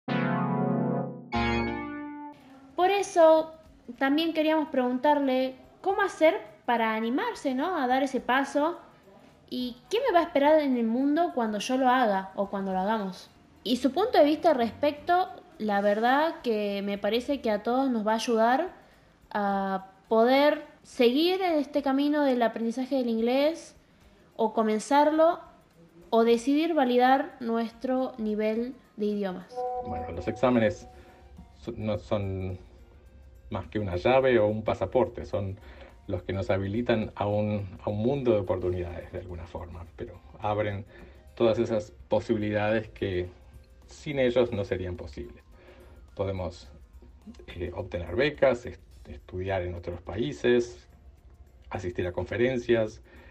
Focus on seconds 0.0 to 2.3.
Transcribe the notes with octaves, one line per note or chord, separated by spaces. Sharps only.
C#3 F3 F#3 A3 B3
C#2 A#2 A#3 F4 G#5 C#7
D4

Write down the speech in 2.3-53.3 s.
Por eso también queríamos preguntarle cómo hacer para animarse ¿no? a dar ese paso y qué me va a esperar en el mundo cuando yo lo haga o cuando lo hagamos. Y su punto de vista al respecto, la verdad que me parece que a todos nos va a ayudar a poder seguir en este camino del aprendizaje del inglés o comenzarlo o decidir validar nuestro nivel de idiomas. Bueno, los exámenes no son más que una llave o un pasaporte, son los que nos habilitan a un, a un mundo de oportunidades de alguna forma, pero abren todas esas posibilidades que sin ellos no serían posibles. Podemos eh, obtener becas, estudiar en otros países, asistir a conferencias,